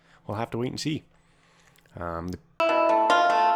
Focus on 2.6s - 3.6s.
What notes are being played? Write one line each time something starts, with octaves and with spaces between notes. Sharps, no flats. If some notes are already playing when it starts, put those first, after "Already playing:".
Already playing: E4
B2
A3
B2 F4
A3